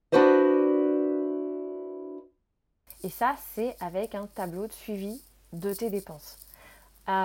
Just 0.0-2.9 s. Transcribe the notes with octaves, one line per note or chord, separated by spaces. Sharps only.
D4 E4 F#4 B4 C5 D#5